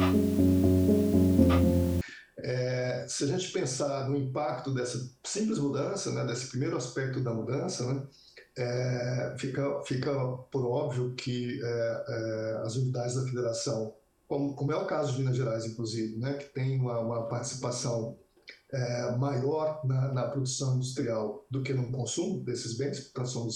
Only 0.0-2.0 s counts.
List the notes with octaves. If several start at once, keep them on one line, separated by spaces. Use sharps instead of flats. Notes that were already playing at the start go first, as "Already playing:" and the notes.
Already playing: F#2
G#3
F#2
F#2
G#3
F#2
F2
F3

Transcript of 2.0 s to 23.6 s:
É, se a gente pensar no impacto dessa simples mudança, né, desse primeiro aspecto da mudança, né, é, fica, fica por óbvio que é, é, as unidades da federação, como, como, é o caso de Minas Gerais, inclusive, né, que tem uma, uma participação é, maior na, na, produção industrial do que no consumo desses bens, portanto, são os